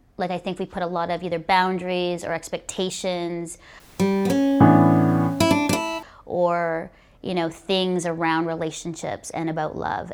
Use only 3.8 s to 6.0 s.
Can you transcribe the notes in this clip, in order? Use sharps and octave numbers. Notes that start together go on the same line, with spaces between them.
G3
B3
C#4
A2 E3 B3 D4
E4
D4
D4
E4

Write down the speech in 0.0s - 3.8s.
Like, I think we put a lot of either boundaries or expectations